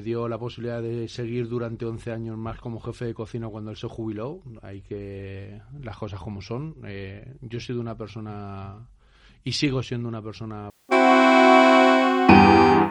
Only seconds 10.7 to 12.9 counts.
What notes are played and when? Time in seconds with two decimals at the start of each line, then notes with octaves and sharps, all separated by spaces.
10.92 C4 E4 F#4
12.29 E2 G2 G4 D#7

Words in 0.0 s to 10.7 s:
dio la posibilidad de seguir durante 11 años más como jefe de cocina cuando él se jubiló, hay que las cosas como son. Eh, yo he sido una persona y sigo siendo una persona